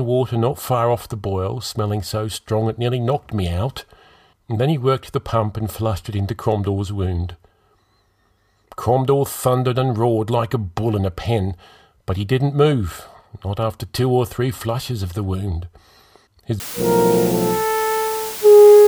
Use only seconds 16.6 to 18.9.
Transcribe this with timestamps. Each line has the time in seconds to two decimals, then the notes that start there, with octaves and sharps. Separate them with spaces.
16.77 B1 A2 F3 A#4
17.33 A4
18.45 G#4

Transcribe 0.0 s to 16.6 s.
water not far off the boil, smelling so strong it nearly knocked me out and then he worked the pump and flushed it into Cromdor's wound. Cromdor thundered and roared like a bull in a pen, but he didn't move, not after two or three flushes of the wound. His